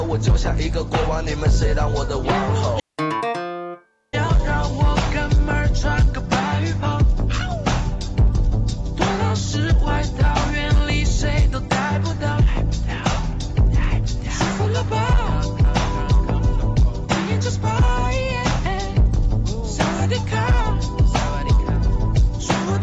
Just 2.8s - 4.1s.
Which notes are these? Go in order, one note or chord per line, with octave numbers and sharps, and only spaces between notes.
D#3
A2
A#3
F3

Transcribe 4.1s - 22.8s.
要让我哥们儿穿个白浴袍，躲到世外桃源里，谁都带不到。舒服了吧？你研究 SPA，萨瓦迪卡，是我的卡。